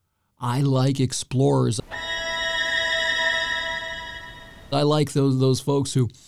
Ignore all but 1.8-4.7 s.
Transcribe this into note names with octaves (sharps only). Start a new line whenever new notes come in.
E5 B5 G#6 A#6